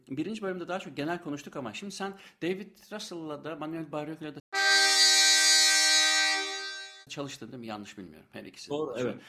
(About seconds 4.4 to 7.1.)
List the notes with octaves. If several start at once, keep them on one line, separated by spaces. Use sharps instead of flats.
D#4 G4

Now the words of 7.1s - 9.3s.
çalıştın değil mi? Yanlış bilmiyorum her ikisi. Doğru, evet.